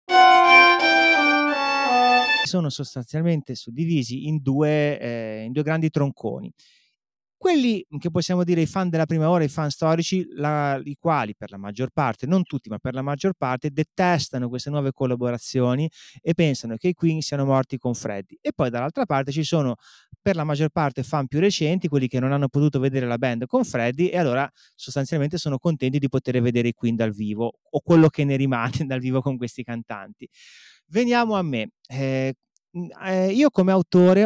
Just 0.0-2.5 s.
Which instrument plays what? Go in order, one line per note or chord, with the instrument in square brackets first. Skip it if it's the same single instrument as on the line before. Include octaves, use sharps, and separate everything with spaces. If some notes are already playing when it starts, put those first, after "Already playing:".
[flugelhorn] F4 [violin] F#5
[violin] G5
[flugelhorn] E4 [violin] G5
[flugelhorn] D4
[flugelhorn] C#4 [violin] A5
[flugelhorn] B3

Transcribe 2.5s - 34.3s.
sono sostanzialmente suddivisi in due, eh, in due grandi tronconi. Quelli che possiamo dire i fan della prima ora, i fan storici, la, i quali per la maggior parte, non tutti, ma per la maggior parte, detestano queste nuove collaborazioni e pensano che i Queen siano morti con Freddy. E poi dall'altra parte ci sono per la maggior parte fan più recenti, quelli che non hanno potuto vedere la band con Freddy e allora sostanzialmente sono contenti di poter vedere i Queen dal vivo o quello che ne rimane dal vivo con questi cantanti. Veniamo a me. Eh, eh, io come autore